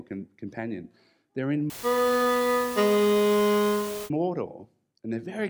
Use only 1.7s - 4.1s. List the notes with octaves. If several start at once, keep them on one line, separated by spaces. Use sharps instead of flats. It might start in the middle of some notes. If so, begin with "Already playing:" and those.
B3
G#3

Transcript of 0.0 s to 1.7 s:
com- companion. They're in